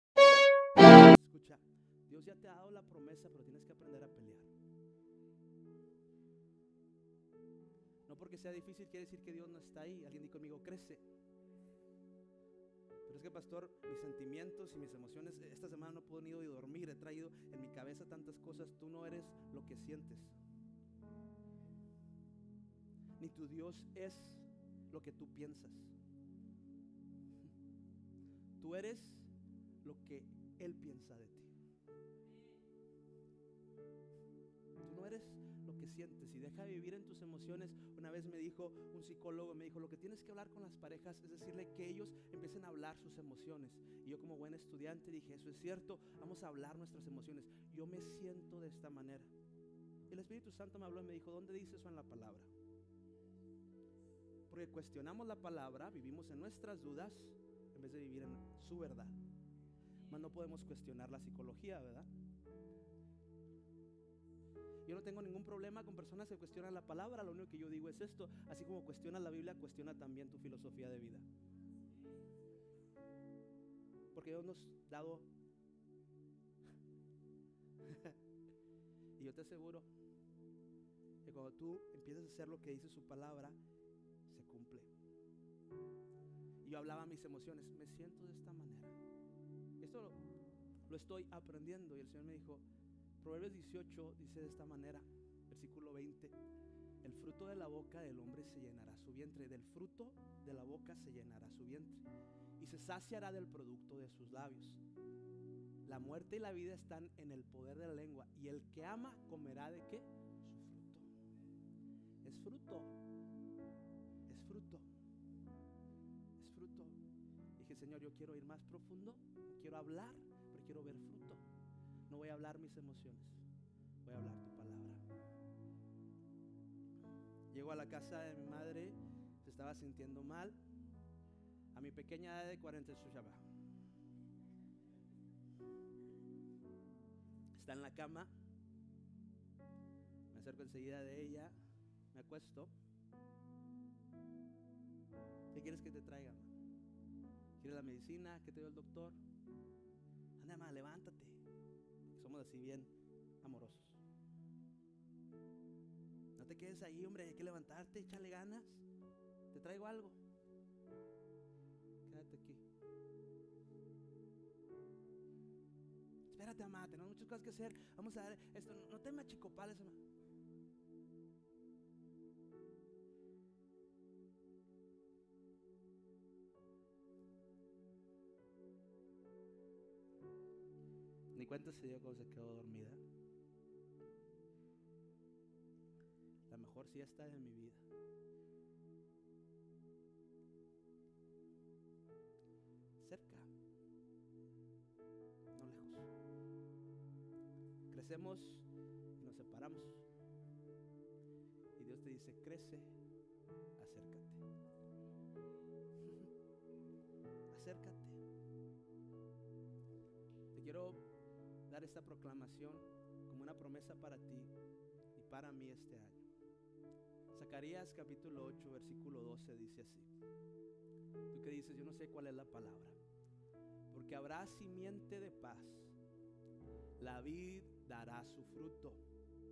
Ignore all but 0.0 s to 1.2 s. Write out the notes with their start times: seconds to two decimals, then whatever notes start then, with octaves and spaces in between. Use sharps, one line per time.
0.18 C#5
0.78 C#3 F3 A#3 E4 G4